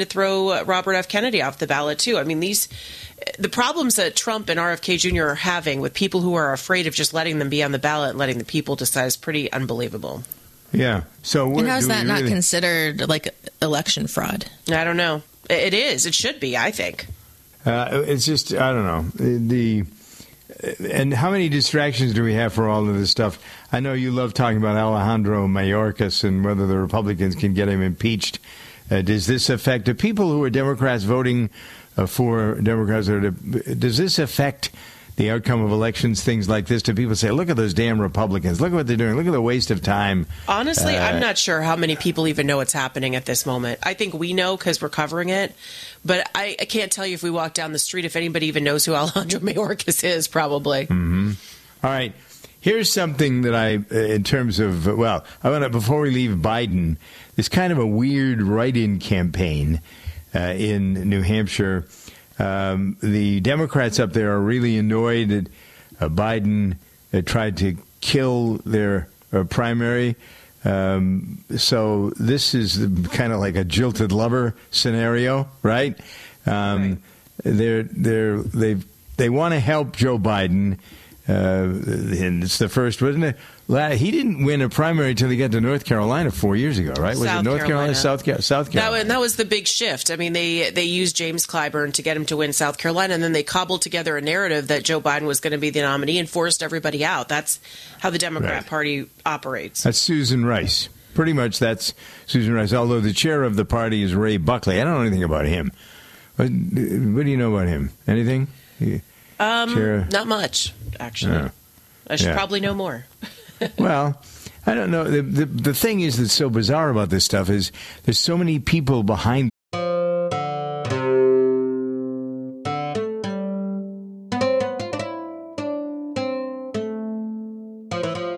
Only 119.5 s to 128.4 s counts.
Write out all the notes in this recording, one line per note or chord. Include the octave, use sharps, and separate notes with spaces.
F3
D3
B2
C3
D3
A3
G3
B3
C4
B3
F4
D4
E4
D4
C4
A3
F3
E3
F3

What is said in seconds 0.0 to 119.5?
to throw uh, Robert F. Kennedy off the ballot too. I mean, these the problems that Trump and RFK Jr. are having with people who are afraid of just letting them be on the ballot and letting the people decide is pretty unbelievable. yeah. So And how is that not really- considered like election fraud? I don't know. It is. It should be. I think. Uh, it's just I don't know the. And how many distractions do we have for all of this stuff? I know you love talking about Alejandro Mayorkas and whether the Republicans can get him impeached. Uh, does this affect the people who are Democrats voting uh, for Democrats? Or does this affect the outcome of elections? Things like this? to people say, "Look at those damn Republicans! Look at what they're doing! Look at the waste of time"? Honestly, Uh, I'm not sure how many people even know what's happening at this moment. I think we know because we're covering it, but I, I can't tell you if we walk down the street if anybody even knows who Alejandro Mayorkas is. Probably. hmm All right. Here's something that I, uh, in terms of, well, I want to, before we leave Biden, it's kind of a weird write in campaign uh, in New Hampshire. Um, the Democrats up there are really annoyed that uh, Biden uh, tried to kill their uh, primary. Um, so this is kind of like a jilted lover scenario, right? Um, They're they're they they want to help Joe Biden. Uh, and it's the first, wasn't it? He didn't win a primary until he got to North Carolina four years ago, right? Was South it North Carolina, Carolina. South, Ca- South That Carolina? was, that was the big shift. I mean, they they used James Clyburn to get him to win South Carolina, and then they cobbled together a narrative that Joe Biden was going to be the nominee and forced everybody out. That's how the Democrat Right. Party operates. That's Susan Rice. Pretty much that's Susan Rice, although the chair of the party is Ray Buckley. I don't know anything about him. What, what do you know about him? Anything? He- Um, not much, actually. I should Yeah. probably know more. well, I don't know. The, the the thing is that's so bizarre about this stuff is there's so many people behind